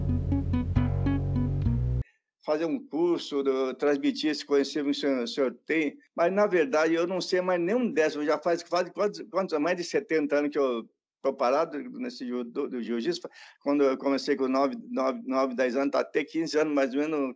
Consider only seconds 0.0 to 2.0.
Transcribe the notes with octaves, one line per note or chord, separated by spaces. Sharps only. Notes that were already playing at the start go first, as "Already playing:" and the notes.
Already playing: F#1 F2 C#3
B3
C#4
B3
F#1 F#2 C#3 B3
C#4
B3
B1 B2 A#3